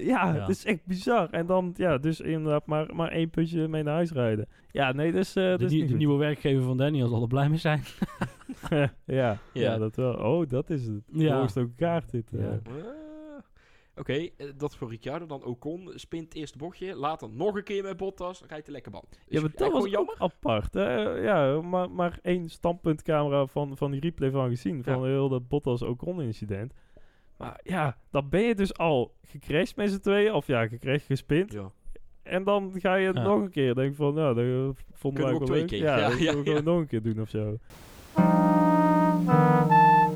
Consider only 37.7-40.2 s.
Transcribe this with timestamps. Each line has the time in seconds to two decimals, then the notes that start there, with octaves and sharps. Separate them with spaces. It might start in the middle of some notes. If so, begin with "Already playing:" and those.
38.17 F3 G3 D4 D#4
39.28 D#3 B3 E6
39.70 A5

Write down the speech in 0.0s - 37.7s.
Ja, Ja. het is echt bizar. En dan, ja, dus inderdaad maar, maar één puntje mee naar huis rijden. Ja, nee, dus... eh De, nie- niet de nieuwe werkgever van Daniel zal er blij mee zijn. ja, ja. Ja. dat wel. Oh, dat is het. Ja. Ook kaart dit. Oké, eh, dat voor Ricciardo dan. Ocon spint het eerste bochtje. Later nog een keer met Bottas. Rijdt de lekker band. Ja, maar dat was jammer. ook apart. Hè? Ja, maar, maar één standpuntcamera van, van die replay van gezien. Van Ja. heel dat Bottas Ocon incident. Maar ja, dan ben je dus al gecrashed met z'n tweeën. Of ja, gecrashed, gespind. Ja. En dan ga je het Ja. nog een keer. Denk van, nou, dat Kunnen wij we wel ook twee leuk. keer. Ja, Ja, nog een keer doen of zo.